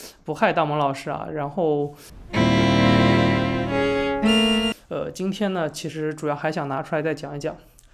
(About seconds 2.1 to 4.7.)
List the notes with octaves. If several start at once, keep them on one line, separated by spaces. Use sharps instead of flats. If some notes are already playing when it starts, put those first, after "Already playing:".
D#2 A#2 G3 C4 E4 F4
C#4 G#4
A3 A#3 F6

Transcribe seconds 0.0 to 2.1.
不害大萌老师啊。然后